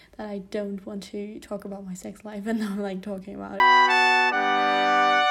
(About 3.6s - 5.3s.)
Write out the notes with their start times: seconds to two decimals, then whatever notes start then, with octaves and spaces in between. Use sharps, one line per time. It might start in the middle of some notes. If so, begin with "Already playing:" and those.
Already playing: B3 F#4 G5 B5
3.87 F#5 A5
4.32 G3 B3 D4 G4 D5 F#5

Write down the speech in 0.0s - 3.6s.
that I don't want to talk about my sex life and I'm like talking about